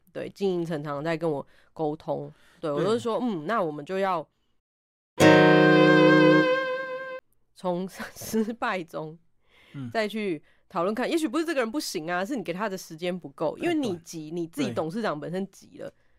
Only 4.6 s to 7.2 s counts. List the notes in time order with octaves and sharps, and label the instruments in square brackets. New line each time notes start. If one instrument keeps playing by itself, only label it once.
[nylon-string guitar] D#3 F#3 [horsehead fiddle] C5